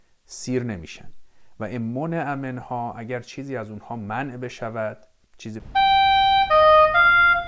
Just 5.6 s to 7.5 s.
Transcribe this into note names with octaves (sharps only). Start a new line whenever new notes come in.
G5
D#5
F5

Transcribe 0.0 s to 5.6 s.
سیر نمیشن و امون امنها اگر چیزی از اونها منع بشود چیزی